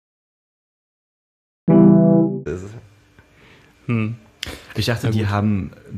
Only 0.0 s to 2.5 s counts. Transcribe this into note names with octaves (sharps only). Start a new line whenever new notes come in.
C#3 E3 G3 B3